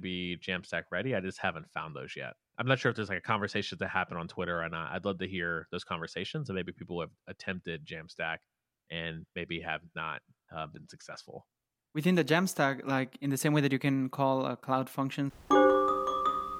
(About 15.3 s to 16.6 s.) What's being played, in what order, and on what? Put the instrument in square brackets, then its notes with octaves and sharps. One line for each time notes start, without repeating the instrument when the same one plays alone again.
[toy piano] D4 G4 C5 D6
D6
D#6
D6
D#6